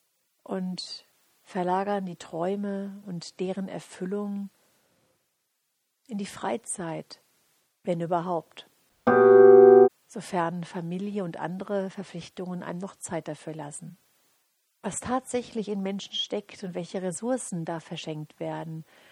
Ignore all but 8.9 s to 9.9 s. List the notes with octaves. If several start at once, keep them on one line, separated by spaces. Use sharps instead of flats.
B2 G4